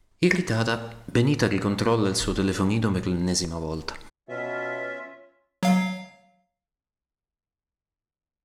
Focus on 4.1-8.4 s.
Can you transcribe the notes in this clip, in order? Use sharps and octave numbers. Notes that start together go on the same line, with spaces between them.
B2 C#4 F4 E5
F#3 F5